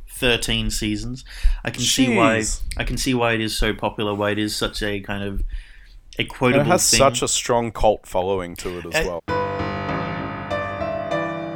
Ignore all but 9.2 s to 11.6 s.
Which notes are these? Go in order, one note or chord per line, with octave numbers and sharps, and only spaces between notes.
G1 B4
G1
A1
A1
G1 D5
G1 E5
E3 D5